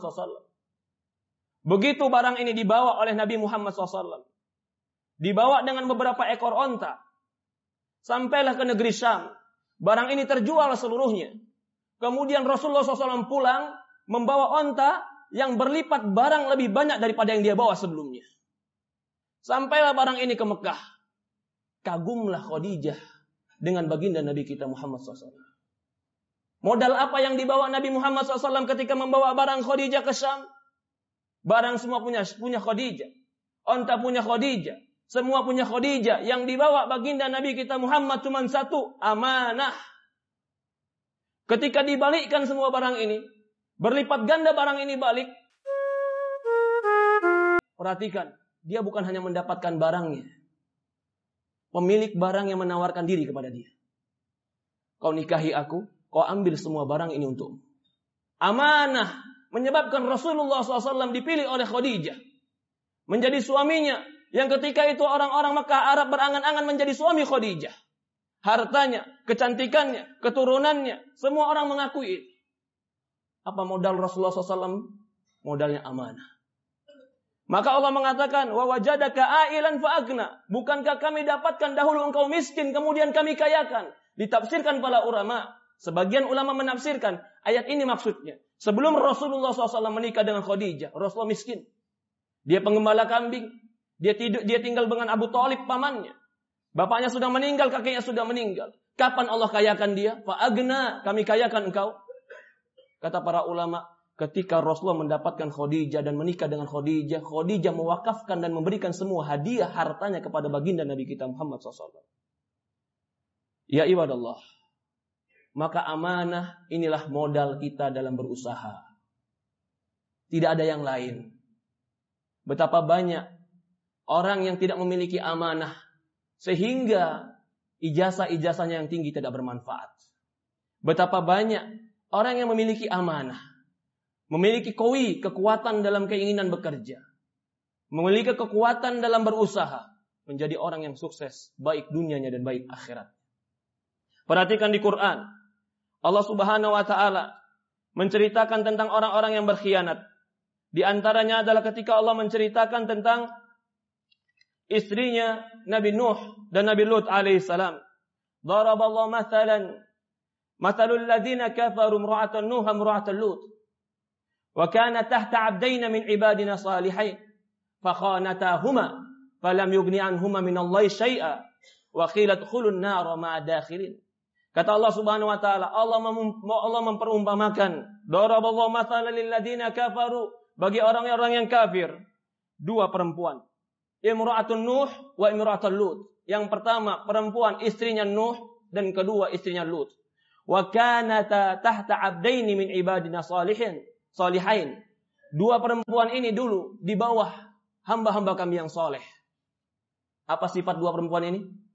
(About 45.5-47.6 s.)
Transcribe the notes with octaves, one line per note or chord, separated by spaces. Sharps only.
C#5
A#4
G#4
F4